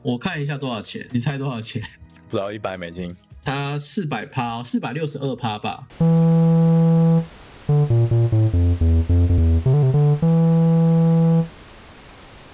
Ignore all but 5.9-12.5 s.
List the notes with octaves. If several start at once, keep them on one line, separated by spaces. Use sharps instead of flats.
E3
D3
A#2
A#2
A2
F2
E2
F2
F2
E2
C3
D3
C3
D3
E3